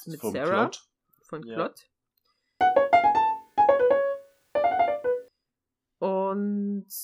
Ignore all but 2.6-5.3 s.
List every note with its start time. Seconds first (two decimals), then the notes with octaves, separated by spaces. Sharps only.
2.61 F#5
2.76 C#5
2.93 F5
3.04 G#5
3.15 A5
3.58 G#5
3.69 C#5
3.79 B4
3.90 C#5
4.55 D5
4.64 F5
4.71 F#5
4.79 F5
4.88 D5
5.04 B4